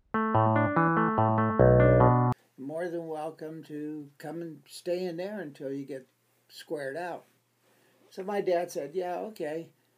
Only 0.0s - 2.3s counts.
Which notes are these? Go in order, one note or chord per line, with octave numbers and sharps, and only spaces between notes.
A3
A2
D4
E3
A3
A2
A3
B1
D4
B2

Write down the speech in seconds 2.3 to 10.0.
more than welcome to come and stay in there until you get squared out. So my dad said, yeah, okay.